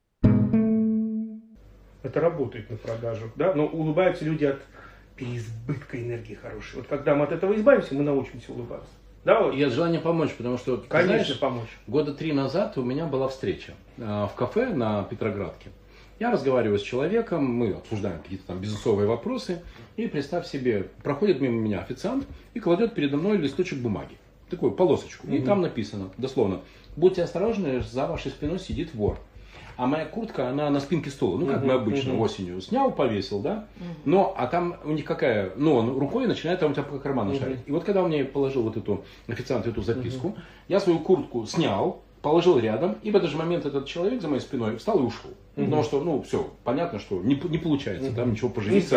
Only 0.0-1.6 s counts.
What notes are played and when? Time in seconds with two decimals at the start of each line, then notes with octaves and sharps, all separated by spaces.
0.24 G#2 B2 G#3
0.53 A3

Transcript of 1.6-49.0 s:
это работает на продажу, да, но улыбаются люди от переизбытка энергии хорошей. Вот когда мы от этого избавимся, мы научимся улыбаться. Да, вот? И от желания помочь, потому что, Конечно, знаешь, помочь. года три назад у меня была встреча э, в кафе на Петроградке. Я разговариваю с человеком, мы обсуждаем какие-то там бизнесовые вопросы, и представь себе, проходит мимо меня официант и кладет передо мной листочек бумаги, такую полосочку, и там написано, дословно, будьте осторожны, за вашей спиной сидит вор. А моя куртка, она на спинке стула, ну как мы обычно осенью снял, повесил, да, но, а там у них какая, ну он рукой начинает там у тебя по карману шарить. И вот когда он мне положил вот эту, официант эту записку, я свою куртку снял, положил рядом, и в этот же момент этот человек за моей спиной встал и ушел. Ну, Потому что, ну, все, понятно, что не, не получается там ничего поживиться.